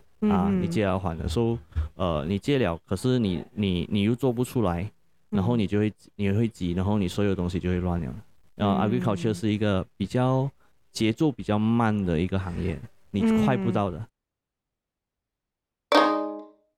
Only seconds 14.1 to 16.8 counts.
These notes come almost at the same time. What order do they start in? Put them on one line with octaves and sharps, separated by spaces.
D5 D#4 G#3